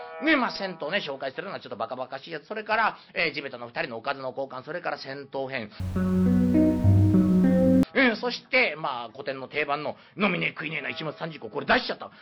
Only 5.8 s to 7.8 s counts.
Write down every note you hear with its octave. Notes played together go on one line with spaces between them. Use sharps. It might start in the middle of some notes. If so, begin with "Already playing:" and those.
Already playing: F#2
F#3
B3
D#4
G2
F#3
C4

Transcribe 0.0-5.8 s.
ね、まあ、銭湯ね、紹介するのはちょっとバカバカしいやつ。それから、えー、地べたの二人のおかずの交換、それから戦闘編。